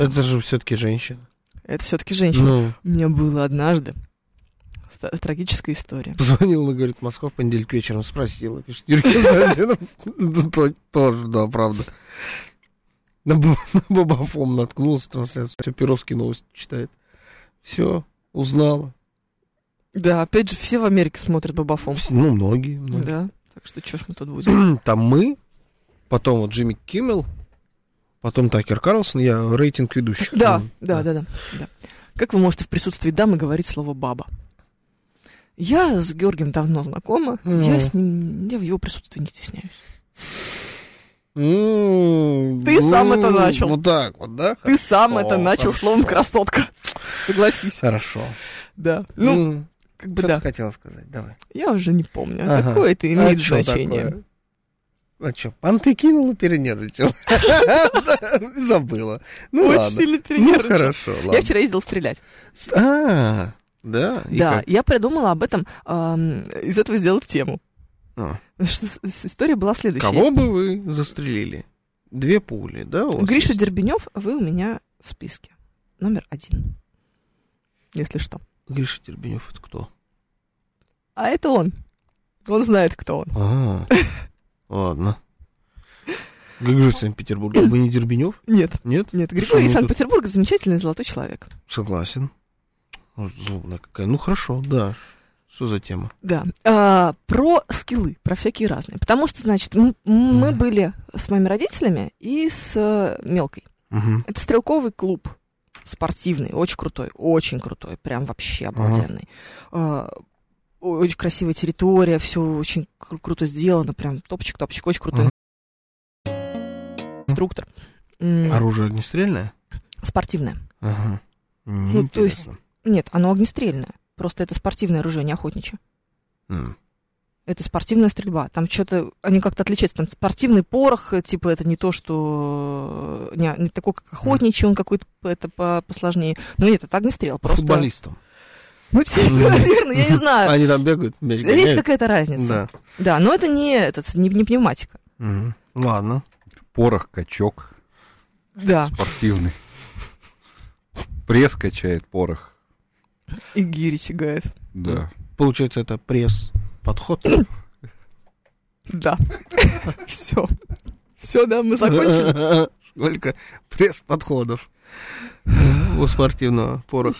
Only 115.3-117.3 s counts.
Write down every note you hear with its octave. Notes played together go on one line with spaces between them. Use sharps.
F2 G#2 C#4
A#3
D#2